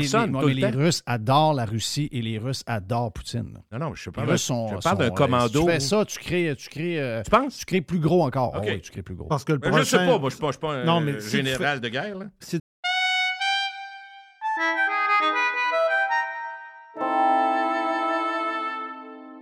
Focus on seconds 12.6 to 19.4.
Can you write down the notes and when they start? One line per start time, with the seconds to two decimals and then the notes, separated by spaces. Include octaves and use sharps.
12.85 F#5
13.40 G5
14.43 A5
14.59 E4
14.76 G5
14.89 G#4
15.08 G#4
15.21 D#4
15.34 B4
15.55 B4
15.72 E5
15.89 G5
16.11 A#5
16.96 C4 D#4 E4 A4